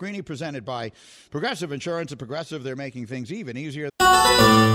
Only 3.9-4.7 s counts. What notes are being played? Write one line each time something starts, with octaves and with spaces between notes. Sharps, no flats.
F#4
A4
B4
A2 D5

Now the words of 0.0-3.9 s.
Greeny presented by Progressive Insurance. At Progressive, they're making things even easier.